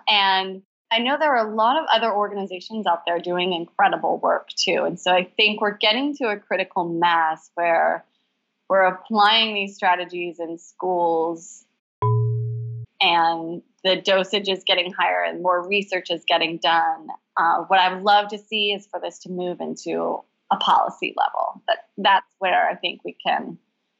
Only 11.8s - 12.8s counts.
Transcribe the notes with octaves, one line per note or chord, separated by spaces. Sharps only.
A#2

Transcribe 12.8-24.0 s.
and the dosage is getting higher and more research is getting done. Uh, what I would love to see is for this to move into a policy level. That that's where I think we can,